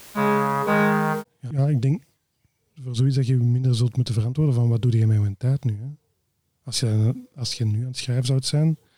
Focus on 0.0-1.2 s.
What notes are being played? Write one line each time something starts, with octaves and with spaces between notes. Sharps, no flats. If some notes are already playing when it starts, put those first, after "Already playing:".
C#3 G#3
D#3 G#3